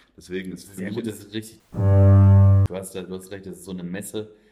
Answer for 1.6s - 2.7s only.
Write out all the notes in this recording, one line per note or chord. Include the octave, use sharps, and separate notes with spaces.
G2